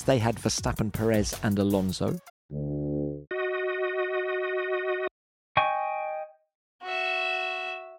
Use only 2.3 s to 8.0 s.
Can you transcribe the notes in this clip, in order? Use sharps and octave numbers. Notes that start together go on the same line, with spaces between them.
D2
F#4 D#5
D#5 G5 G#5 C#6
F#4 E5